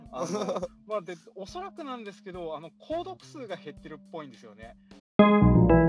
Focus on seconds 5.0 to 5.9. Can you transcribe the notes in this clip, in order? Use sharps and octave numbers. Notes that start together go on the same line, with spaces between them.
G#3
B1
A#1
E3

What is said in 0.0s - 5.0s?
あのまあ、でおそらくなんですけどあの購読数が減ってるっぽいんですよね。